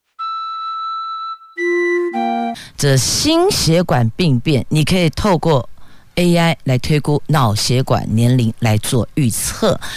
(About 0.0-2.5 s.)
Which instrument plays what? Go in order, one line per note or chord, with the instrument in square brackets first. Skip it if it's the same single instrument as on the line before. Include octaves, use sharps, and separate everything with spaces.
[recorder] E6
[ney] F4 [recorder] B6
[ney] A#3 [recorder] G5